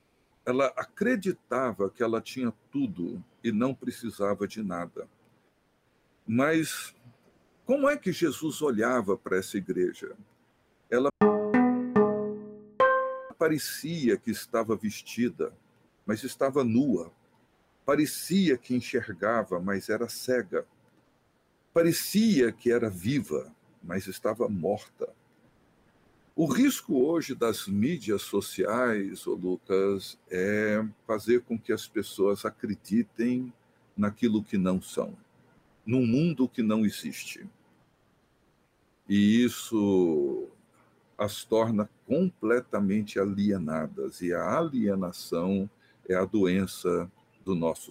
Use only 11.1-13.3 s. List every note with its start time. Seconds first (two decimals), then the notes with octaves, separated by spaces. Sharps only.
11.21 G#3
11.54 B3
11.96 G#3
12.80 C5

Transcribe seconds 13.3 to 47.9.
parecia que estava vestida, mas estava nua. Parecia que enxergava, mas era cega. Parecia que era viva, mas estava morta. O risco hoje das mídias sociais, ô Lucas, é fazer com que as pessoas acreditem naquilo que não são, num mundo que não existe. E isso as torna completamente alienadas, e a alienação é a doença do nosso